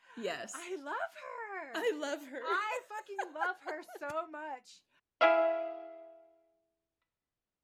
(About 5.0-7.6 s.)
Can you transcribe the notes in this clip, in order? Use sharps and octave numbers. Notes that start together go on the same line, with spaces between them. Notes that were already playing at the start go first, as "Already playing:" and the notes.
E4 G#4 E5 F5